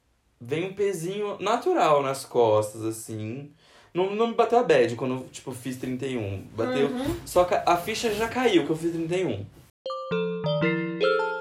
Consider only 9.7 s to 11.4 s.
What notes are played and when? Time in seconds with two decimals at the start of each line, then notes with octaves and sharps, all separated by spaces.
9.86 C5 D6
10.11 F3 A4
10.44 D#3 D5 G7
10.61 F3 E4 A#4 A6 C7
11.01 G#4 A4 C5 E6 F6
11.19 A5 F6